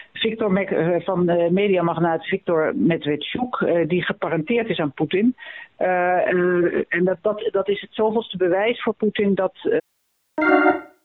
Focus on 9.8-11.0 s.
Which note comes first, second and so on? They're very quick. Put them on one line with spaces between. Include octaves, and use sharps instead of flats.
D#4 F5 F#4 D4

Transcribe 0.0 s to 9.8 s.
Victor Mac, van mediamagnaat Victor Medvedchuk, die geparenteerd is aan Poetin. en en dat, dat, dat is het zoveelste bewijs voor Poetin dat,